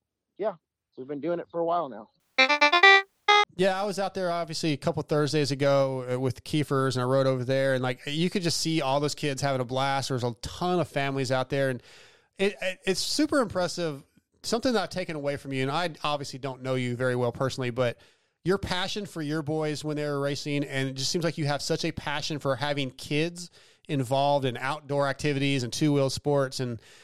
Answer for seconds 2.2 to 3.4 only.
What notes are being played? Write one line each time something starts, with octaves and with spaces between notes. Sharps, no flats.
C4
D4
D4
F4
G4
G#4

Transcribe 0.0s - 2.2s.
yeah, we've been doing it for a while now.